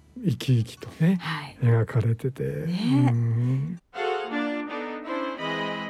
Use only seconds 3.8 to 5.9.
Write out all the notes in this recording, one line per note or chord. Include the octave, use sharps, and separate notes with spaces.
F#4 G#4 A4 C5 F5 F#5
A#3 D4 F4 D5
B3 D4 D#4 A4
C#4 D4 E4 C5
E3 G#3 C4 D#5 B5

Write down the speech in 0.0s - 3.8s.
生き生きとね、はい、描かれてて、ね、うん。